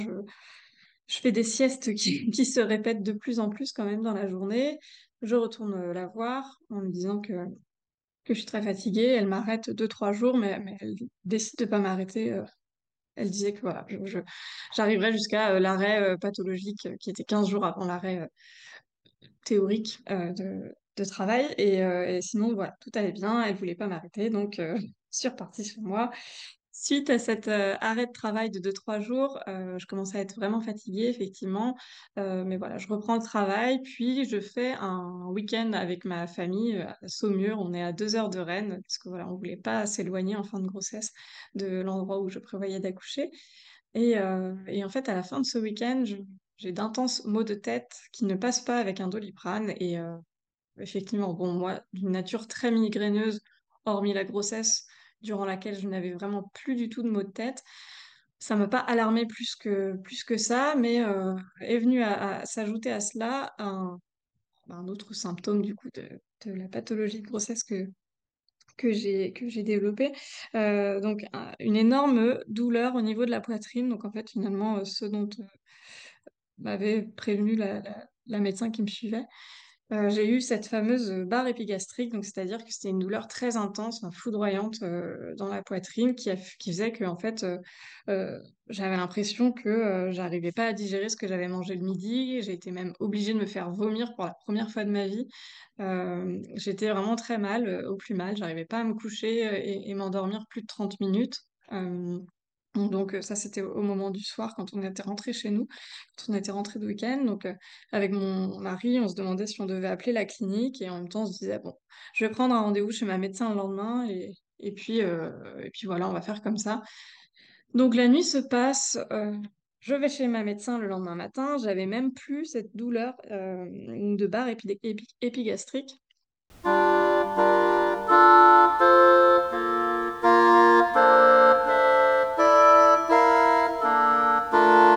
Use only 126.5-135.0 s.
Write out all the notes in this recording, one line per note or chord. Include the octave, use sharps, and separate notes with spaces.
G3 D4 F4
G3 D4 F4 A#4
D4 F4 A4
F4 A4 C5
A#3 F4 A4
A#3 F4 A#4
A#3 D4 A4 C5
D4 A4 C5 E5
E4 A4 D5
E4 A#4 F5
A#3 D4 A4
A3 D4 F4 A#4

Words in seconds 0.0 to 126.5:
Je, fais des siestes qui, se répètent de plus en plus quand même dans la journée. Je retourne euh, la voir en me disant que, que je suis très fatiguée. Elle m'arrête deux, trois jours, mais, elle décide de pas m'arrêter. Euh, elle disait que voilà, j'arriverais jusqu'à l'arrêt pathologique qui était 15 jours avant l'arrêt théorique de, travail. Et, sinon, voilà, tout allait bien. Elle voulait pas m'arrêter, donc repartie sur moi. Suite à cet euh, arrêt de travail de 2-3 jours, euh, je commençais à être vraiment fatiguée, effectivement. Euh, mais voilà, je reprends le travail, puis je fais un week-end avec ma famille à Saumur. On est à deux heures de Rennes, parce que voilà, on voulait pas s'éloigner en fin de grossesse de l'endroit où je prévoyais d'accoucher. Et, et, en fait, à la fin de ce week-end, j'ai d'intenses maux de tête qui ne passent pas avec un doliprane. Et effectivement, bon, moi, d'une nature très migraineuse, hormis la grossesse, durant laquelle je n'avais vraiment plus du tout de maux de tête. Ça m'a pas alarmé plus que, plus que ça, mais euh, est venu à, s'ajouter à cela un, un, autre symptôme du coup de, de la pathologie de grossesse que, que j'ai que euh, donc une énorme douleur au niveau de la poitrine. Donc en fait finalement euh, ce dont m'avait prévenu la, médecin qui me suivait euh, j'ai eu cette fameuse barre épigastrique, donc c'est-à-dire que c'était une douleur très intense, foudroyante euh, dans la poitrine, qui, faisait que en fait euh, j'avais l'impression que j'arrivais pas à digérer ce que j'avais mangé le midi. J'ai été même obligée de me faire vomir pour la première fois de ma vie. j'étais vraiment très mal, au plus mal. J'arrivais pas à me coucher et m'endormir plus de 30 minutes. Donc euh, ça, c'était au moment du soir quand on était rentré chez nous, quand on était rentré de week-end. Donc euh, avec mon mari, on se demandait si on devait appeler la clinique et en même temps on se disait bon, je vais prendre un rendez-vous chez ma médecin le lendemain et, euh, et puis voilà, on va faire comme ça. Donc la nuit se passe, je vais chez ma médecin le lendemain matin, j'avais même plus cette douleur de barre épigastrique.